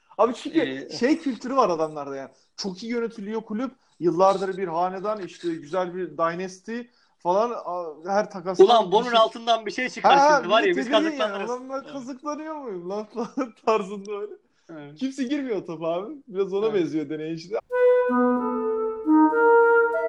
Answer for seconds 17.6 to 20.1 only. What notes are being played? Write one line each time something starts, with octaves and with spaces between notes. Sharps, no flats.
B4
B3
A4
D#4
A#4
E5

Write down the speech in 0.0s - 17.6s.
Abi çünkü ee, şey kültürü var adamlarda yani. Çok iyi yönetiliyor kulüp. Yıllardır bir hanedan işte güzel bir dynasty. falan her takas. Ulan bunun şey... altından bir şey çıkar ha, şimdi var ya biz kazıklanırız. Ulan ben kazıklanıyor muyum lan tarzında öyle. Evet. Kimse girmiyor tabi abi. Biraz ona evet. benziyor deney işte.